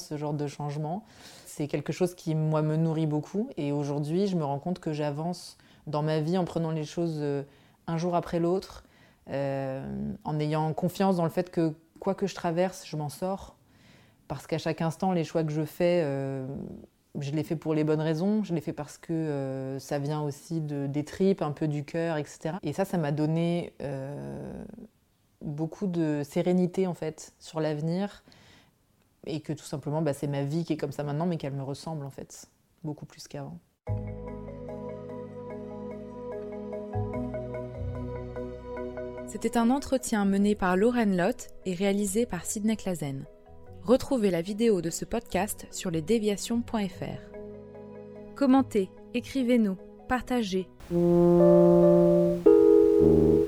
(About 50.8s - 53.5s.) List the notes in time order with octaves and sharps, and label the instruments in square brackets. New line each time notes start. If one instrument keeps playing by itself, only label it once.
[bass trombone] F3
[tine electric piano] D5
D5
E4 G#4 A#4
[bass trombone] D#2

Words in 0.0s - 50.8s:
ce genre de changement. C'est quelque chose qui, moi, me nourrit beaucoup. Et aujourd'hui, je me rends compte que j'avance dans ma vie en prenant les choses euh, un jour après l'autre, euh, en ayant confiance dans le fait que quoi que je traverse, je m'en sors. Parce qu'à chaque instant, les choix que je fais euh, je l'ai fait pour les bonnes raisons, je l'ai fait parce que euh, ça vient aussi de, des tripes, un peu du cœur, etc. Et ça, ça m'a donné euh, beaucoup de sérénité en fait sur l'avenir et que tout simplement bah, c'est ma vie qui est comme ça maintenant mais qu'elle me ressemble en fait beaucoup plus qu'avant. C'était un entretien mené par Lauren Lott et réalisé par Sidney Clazen. Retrouvez la vidéo de ce podcast sur lesdéviations.fr. Commentez, écrivez-nous, partagez,